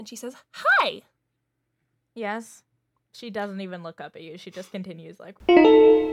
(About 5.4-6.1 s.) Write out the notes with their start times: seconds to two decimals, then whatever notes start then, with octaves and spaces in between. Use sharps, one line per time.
5.49 F4
5.57 D#4
5.64 A4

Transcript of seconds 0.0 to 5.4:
and she says hi Yes, she doesn't even look up at you. She just continues like